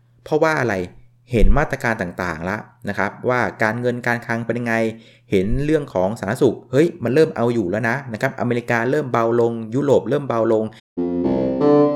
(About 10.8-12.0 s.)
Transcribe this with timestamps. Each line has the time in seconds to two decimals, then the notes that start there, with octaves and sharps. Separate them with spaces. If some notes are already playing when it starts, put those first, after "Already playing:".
10.97 F2
11.24 C2
11.60 D3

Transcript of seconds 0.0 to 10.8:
เพราะว่าอะไรเห็นมาตรการต่างๆแล้วนะครับ ว่าการเงินการคลังเป็นยังไงเห็นเรื่องของสาธารณสุขเฮ้ยมันเริ่มเอาอยู่แล้วนะนะครับอเมริกาเริ่มเบาลง ยุโรปเริ่มเบาลง